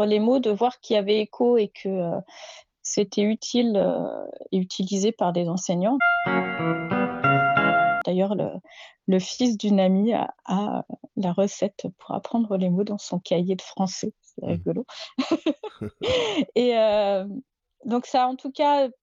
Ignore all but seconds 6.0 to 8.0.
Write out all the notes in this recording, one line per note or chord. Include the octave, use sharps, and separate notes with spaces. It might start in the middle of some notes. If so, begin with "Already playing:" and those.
Already playing: F5
F#3 A#3 C#4
E3
G3 B3
C#3 F5
E3 G#3 C#4 F5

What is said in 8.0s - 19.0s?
D'ailleurs, le, fils d'une amie a, la recette pour apprendre les mots dans son cahier de français c'est rigolo. et euh, donc ça, en tout cas,